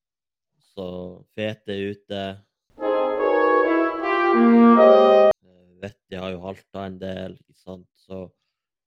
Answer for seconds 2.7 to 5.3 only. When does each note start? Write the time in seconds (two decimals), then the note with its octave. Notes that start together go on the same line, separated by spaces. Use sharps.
2.80 C4 D#4 G#4 A4
3.18 D#4 F#4 G#4 A#4 B4 C#5
3.64 E4
4.02 F4 G4
4.35 A#3
4.76 G#3 G4 C5 C#5 D#5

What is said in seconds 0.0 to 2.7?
så Fete er ute.